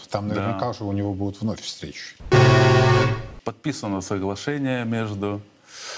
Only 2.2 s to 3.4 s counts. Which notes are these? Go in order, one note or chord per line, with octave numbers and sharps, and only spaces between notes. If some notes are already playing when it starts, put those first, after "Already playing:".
A2 C3 F#4